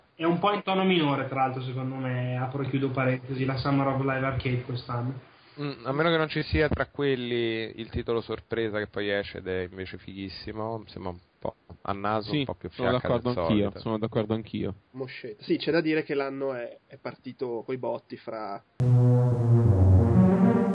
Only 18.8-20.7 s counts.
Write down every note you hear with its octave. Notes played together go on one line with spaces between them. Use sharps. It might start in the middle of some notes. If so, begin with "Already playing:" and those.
Already playing: B2
A#2
G2
F#2
F#2
A#2
F#3
G3
A#3
G3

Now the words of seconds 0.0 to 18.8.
È un po' in tono minore, tra l'altro, secondo me, apro e chiudo parentesi, la Summer of Live Arcade quest'anno. Mm, a meno che non ci sia tra quelli il titolo sorpresa che poi esce ed è invece fighissimo, sembra un po' a naso, sì, un po' più sono d'accordo anch'io, sono d'accordo anch'io. Moscetta. Sì, c'è da dire che l'anno è, è partito coi botti fra